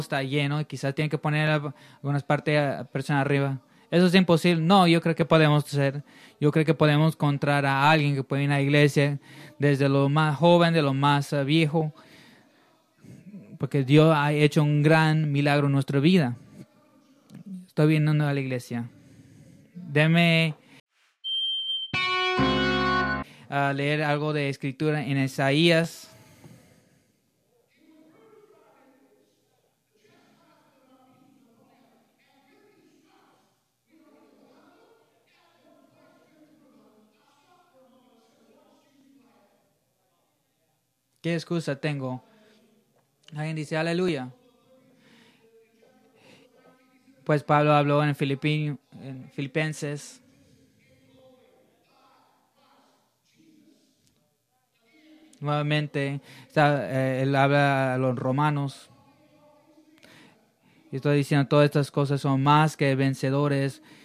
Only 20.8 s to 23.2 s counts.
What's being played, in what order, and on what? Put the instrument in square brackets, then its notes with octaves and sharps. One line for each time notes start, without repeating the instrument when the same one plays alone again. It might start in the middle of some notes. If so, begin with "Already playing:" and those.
[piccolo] G7
[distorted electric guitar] F#4 [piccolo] D7
[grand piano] C#2 C4 C6
[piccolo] F#6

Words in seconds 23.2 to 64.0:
uh, leer algo de escritura en Isaías. ¿Qué excusa tengo? Alguien dice aleluya. Pues Pablo habló en, en Filipenses Nuevamente, eh, él habla a los romanos. Y estoy diciendo, todas estas cosas son más que vencedores.